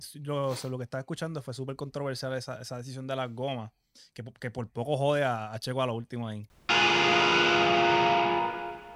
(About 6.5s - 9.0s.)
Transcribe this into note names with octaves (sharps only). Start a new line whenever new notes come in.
F4 G#4 A#4 B4